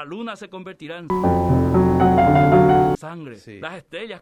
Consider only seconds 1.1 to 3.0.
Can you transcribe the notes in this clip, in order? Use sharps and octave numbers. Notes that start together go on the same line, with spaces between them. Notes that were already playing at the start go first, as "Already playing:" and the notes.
Already playing: F#3 B5
F2
F1
F#3
F#3 F#5
F5
D3
F5
F#3 F5
F#5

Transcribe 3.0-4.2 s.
sangre, Sí. las estrellas